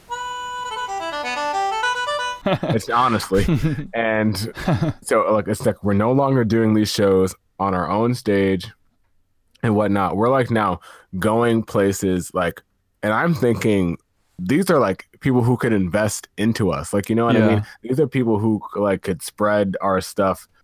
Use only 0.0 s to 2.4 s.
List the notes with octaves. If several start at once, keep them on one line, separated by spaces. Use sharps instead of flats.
B4
B4
A4
B4
G4
E4
D4
B3
D4
G4
A4
B4
B4
D5
B4